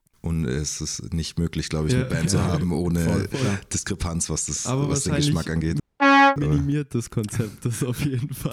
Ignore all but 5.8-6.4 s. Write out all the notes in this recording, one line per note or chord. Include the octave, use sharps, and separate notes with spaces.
C#4